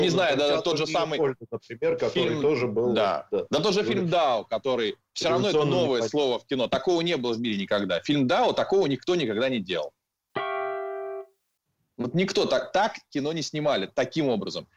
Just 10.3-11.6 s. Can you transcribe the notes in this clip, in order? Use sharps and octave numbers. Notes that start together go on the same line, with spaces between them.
G4 E5 F5 G5 C#6